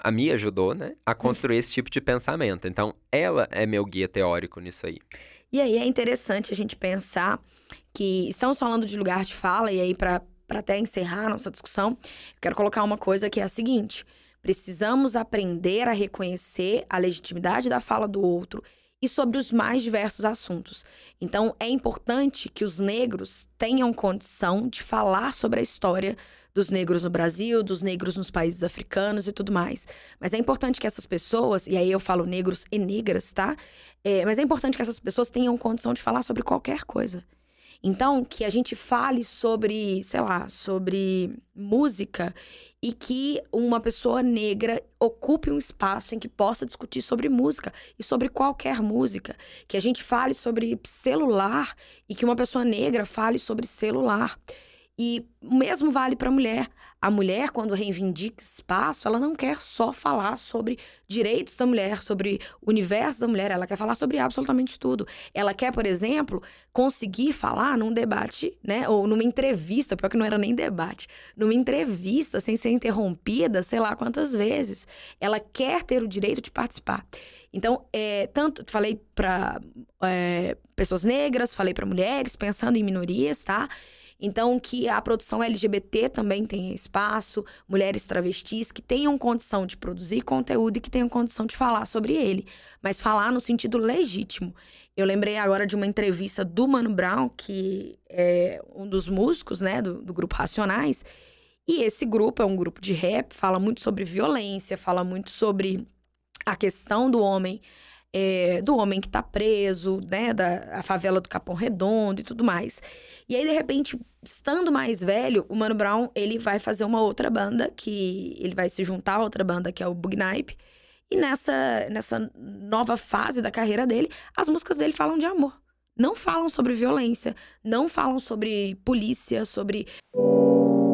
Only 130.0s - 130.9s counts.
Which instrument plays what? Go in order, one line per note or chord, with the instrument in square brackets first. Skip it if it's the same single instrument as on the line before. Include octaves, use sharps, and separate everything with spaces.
[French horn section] C#3 G3 A#3 C#4 B4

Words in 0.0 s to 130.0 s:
a me ajudou, né, a construir esse tipo de pensamento. Então, ela é meu guia teórico nisso aí. E aí é interessante a gente pensar que estamos falando de lugar de fala e aí para para até encerrar nossa discussão, quero colocar uma coisa que é a seguinte: precisamos aprender a reconhecer a legitimidade da fala do outro e sobre os mais diversos assuntos. Então, é importante que os negros tenham condição de falar sobre a história dos negros no Brasil, dos negros nos países africanos e tudo mais. Mas é importante que essas pessoas, e aí eu falo negros e negras, tá? É, mas é importante que essas pessoas tenham condição de falar sobre qualquer coisa. Então, que a gente fale sobre, sei lá, sobre música e que uma pessoa negra ocupe um espaço em que possa discutir sobre música e sobre qualquer música. Que a gente fale sobre celular e que uma pessoa negra fale sobre celular. E o mesmo vale para a mulher. A mulher, quando reivindica espaço, ela não quer só falar sobre direitos da mulher, sobre o universo da mulher, ela quer falar sobre absolutamente tudo. Ela quer, por exemplo, conseguir falar num debate, né, ou numa entrevista, pior que não era nem debate, numa entrevista sem ser interrompida, sei lá quantas vezes. Ela quer ter o direito de participar. Então, é, tanto falei para é, pessoas negras, falei para mulheres, pensando em minorias, tá? Então, que a produção LGBT também tenha espaço, mulheres travestis que tenham condição de produzir conteúdo e que tenham condição de falar sobre ele, mas falar no sentido legítimo. Eu lembrei agora de uma entrevista do Mano Brown, que é um dos músicos, né, do, do grupo Racionais, e esse grupo é um grupo de rap, fala muito sobre violência, fala muito sobre a questão do homem é, do homem que tá preso, né, da a favela do Capão Redondo e tudo mais. E aí, de repente, estando mais velho, o Mano Brown, ele vai fazer uma outra banda, que ele vai se juntar a outra banda, que é o Bugnipe. E nessa, nessa nova fase da carreira dele, as músicas dele falam de amor. Não falam sobre violência, não falam sobre polícia, sobre,